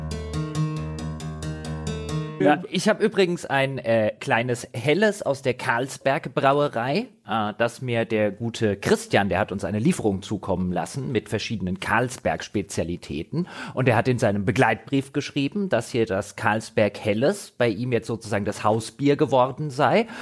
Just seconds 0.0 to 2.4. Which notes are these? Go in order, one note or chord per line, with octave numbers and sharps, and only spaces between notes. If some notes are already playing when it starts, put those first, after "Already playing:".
Already playing: D#2
A3
D#3
D#3
D#2
D#2
D#2
D#3
D#2
A3
D#3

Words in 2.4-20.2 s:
Ja, ich habe übrigens ein äh, kleines Helles aus der Karlsberg Brauerei, äh, das mir der gute Christian, der hat uns eine Lieferung zukommen lassen mit verschiedenen Karlsberg Spezialitäten und er hat in seinem Begleitbrief geschrieben, dass hier das Karlsberg Helles bei ihm jetzt sozusagen das Hausbier geworden sei.